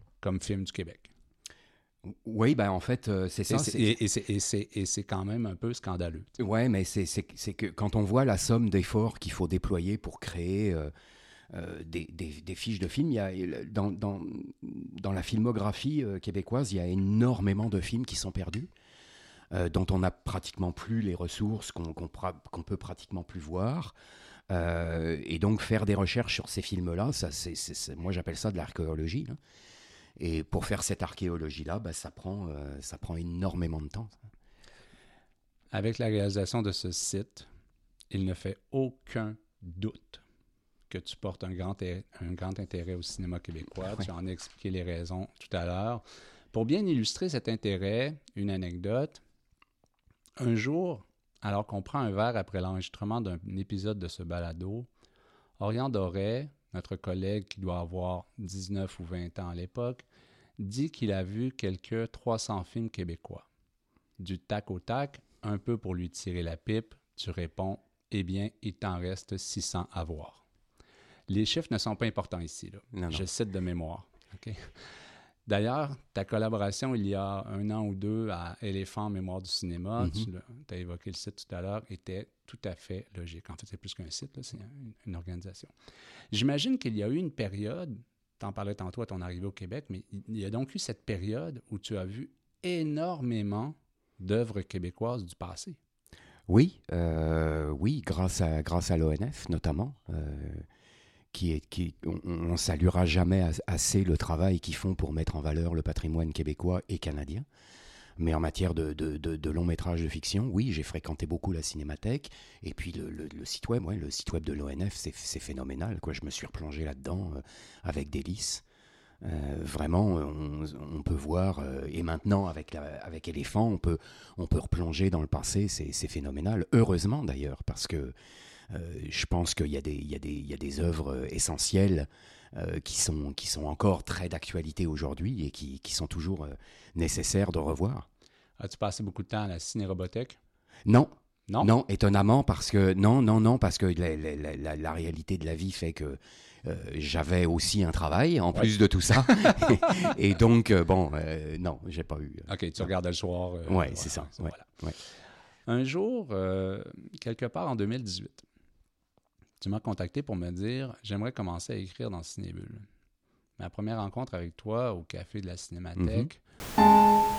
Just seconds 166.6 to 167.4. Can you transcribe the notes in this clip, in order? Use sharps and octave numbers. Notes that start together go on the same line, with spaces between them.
G#3 A5